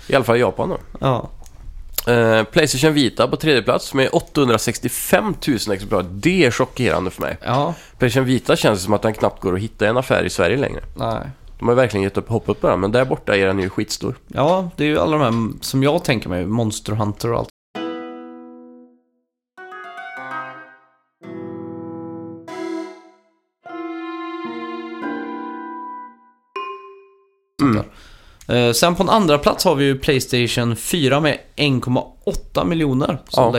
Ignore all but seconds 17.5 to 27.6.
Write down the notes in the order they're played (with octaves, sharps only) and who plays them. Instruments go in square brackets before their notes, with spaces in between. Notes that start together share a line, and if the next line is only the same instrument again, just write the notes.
[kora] B3 E4 B4
[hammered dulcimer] F#4
G#4
F5
F#5
C3
D#4
[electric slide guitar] G#2 B2 G3 [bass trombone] E3 [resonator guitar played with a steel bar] F#3
[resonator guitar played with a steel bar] G#3 F#4 B4 [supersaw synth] E4 C7
[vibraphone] E4 F#5 [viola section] F4 [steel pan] F5
[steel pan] A#3 A#5
[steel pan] A#3 D4 G4 [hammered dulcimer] B4 G5
[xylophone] G4 C6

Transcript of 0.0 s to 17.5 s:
i alla fall i Japan då. Ja. Eh, Playstation Vita på tredje plats med 865 000 exemplar. Det är chockerande för mig. Ja, Playstation Vita känns som att den knappt går att hitta i en affär i Sverige längre. nej. De har verkligen gett upp hoppet på den, men där borta är den ju skitstor. Ja, det är ju alla de här som jag tänker mig, Monster Hunter och allt